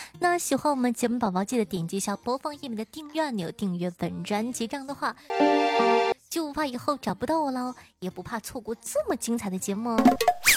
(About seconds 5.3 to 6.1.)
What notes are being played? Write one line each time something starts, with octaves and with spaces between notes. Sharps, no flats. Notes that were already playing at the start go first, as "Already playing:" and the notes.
Already playing: G4 A#4 F5 A5
D4
A#3